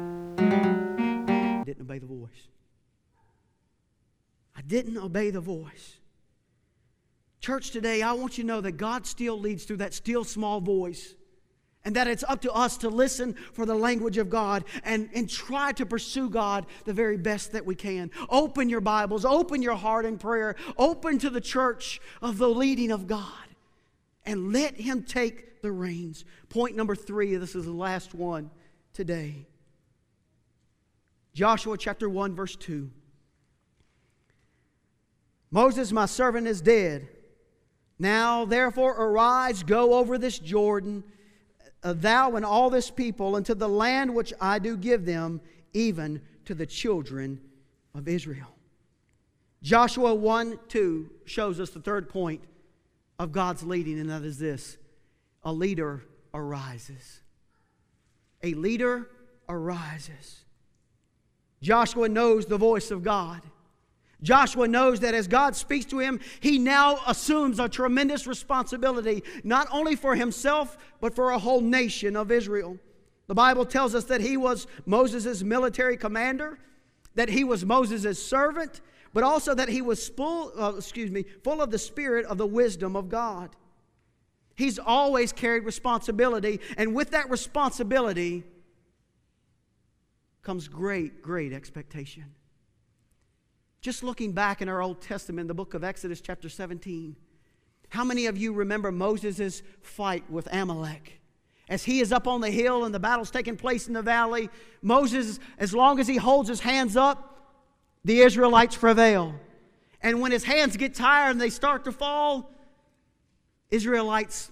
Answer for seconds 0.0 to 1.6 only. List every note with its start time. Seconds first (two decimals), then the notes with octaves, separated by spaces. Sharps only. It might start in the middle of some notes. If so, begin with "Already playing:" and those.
Already playing: F3
0.38 F#3 G#3
0.51 G3
0.63 F#3
0.98 A#3
1.28 G3 A#3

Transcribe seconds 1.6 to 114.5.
didn't obey the voice. I didn't obey the voice. Church, today, I want you to know that God still leads through that still small voice and that it's up to us to listen for the language of God and, and try to pursue God the very best that we can. Open your Bibles, open your heart in prayer, open to the church of the leading of God, and let Him take the reins. Point number three, this is the last one today. Joshua chapter 1, verse 2. Moses, my servant, is dead. Now, therefore, arise, go over this Jordan thou and all this people into the land which I do give them, even to the children of Israel. Joshua 1 2 shows us the third point of God's leading, and that is this a leader arises. A leader arises. Joshua knows the voice of God. Joshua knows that as God speaks to him, he now assumes a tremendous responsibility, not only for himself, but for a whole nation of Israel. The Bible tells us that he was Moses' military commander, that he was Moses' servant, but also that he was full, uh, excuse me, full of the spirit of the wisdom of God. He's always carried responsibility, and with that responsibility comes great, great expectation. Just looking back in our Old Testament, the book of Exodus, chapter 17, how many of you remember Moses' fight with Amalek? As he is up on the hill and the battle's taking place in the valley, Moses, as long as he holds his hands up, the Israelites prevail. And when his hands get tired and they start to fall, Israelites